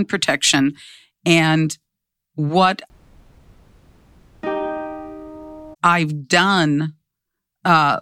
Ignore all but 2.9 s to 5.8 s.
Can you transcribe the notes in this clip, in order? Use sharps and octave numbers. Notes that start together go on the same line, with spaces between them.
D#4 G4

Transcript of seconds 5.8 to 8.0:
I've done uh,